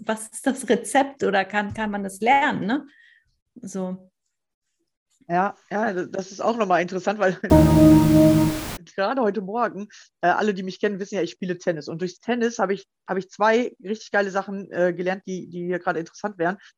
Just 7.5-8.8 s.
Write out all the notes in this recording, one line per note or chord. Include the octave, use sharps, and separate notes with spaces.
D#2 A2 D#3 E3 D#4